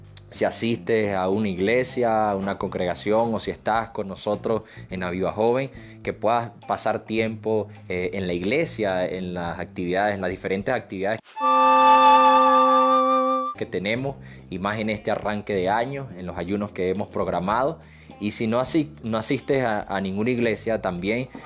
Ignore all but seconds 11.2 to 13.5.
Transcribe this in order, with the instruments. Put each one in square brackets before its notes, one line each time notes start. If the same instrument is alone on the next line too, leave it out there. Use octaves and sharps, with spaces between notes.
[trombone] C4 [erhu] A5 [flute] D6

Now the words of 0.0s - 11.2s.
si asistes a una iglesia, a una congregación o si estás con nosotros en Aviva Joven, que puedas pasar tiempo eh, en la iglesia, en las actividades, en las diferentes actividades